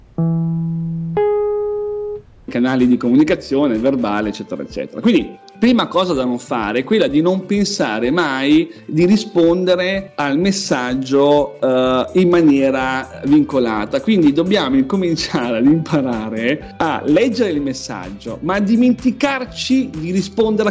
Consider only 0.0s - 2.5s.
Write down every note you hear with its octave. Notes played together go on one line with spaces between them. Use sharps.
E3
G#4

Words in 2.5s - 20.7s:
canali di comunicazione, verbale, eccetera, eccetera. Quindi prima cosa da non fare è quella di non pensare mai di rispondere al messaggio uh, in maniera vincolata. Quindi dobbiamo incominciare ad imparare a leggere il messaggio, ma a dimenticarci di rispondere